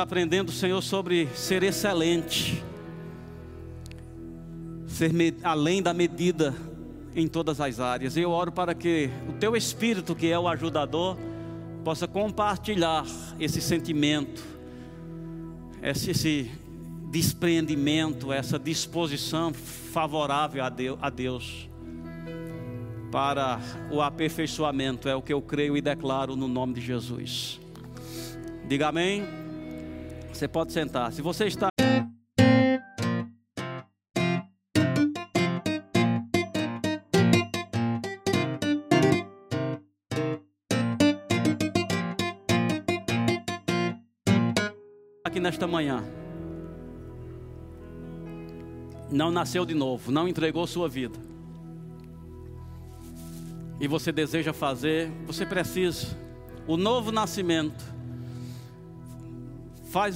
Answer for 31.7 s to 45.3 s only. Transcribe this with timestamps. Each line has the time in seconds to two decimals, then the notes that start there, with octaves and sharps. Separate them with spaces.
31.78 A#2 F3 C4
32.38 A#2 F3 C4
32.98 A#2 F3
33.57 C3 F3
34.16 C3 F3 F4
34.75 C3 F3 D#4
34.96 D4
35.15 F4
35.35 C3 F3 F4
35.66 D#4
35.95 A#2 F3 F4
36.34 F4
36.54 F3 D#4
36.59 A#2
36.84 D#4
37.13 F3 G4
37.18 A#2
37.33 F4
37.54 F4
37.73 A#2 F3
38.04 G4
38.26 G4
38.33 C3 D#3 F4
38.62 D4
38.91 C3 D#3 F4
39.02 G4
39.12 F4
39.51 C3 D#3
40.11 C3 D#3
40.71 A#2 F3 C4
41.00 D4
41.30 A#2 F4
41.34 F3
41.45 D#4
41.60 D#4
41.75 F4
41.90 A#2 F3 G4
42.19 F4
42.49 A#2 F3 F4
42.69 D#4
42.88 F4
43.08 A#2 F3 F4
43.28 F4
43.48 F4
43.68 A#2 F3 F4
44.27 A#2 F3 G3
44.57 G#3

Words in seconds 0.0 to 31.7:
aprendendo, Senhor, sobre ser excelente, ser além da medida em todas as áreas. Eu oro para que o Teu Espírito, que é o ajudador, possa compartilhar esse sentimento, esse, despreendimento, essa disposição favorável a Deus para o aperfeiçoamento, é o que eu creio e declaro no nome de Jesus. Diga amém. Você pode sentar. Se você está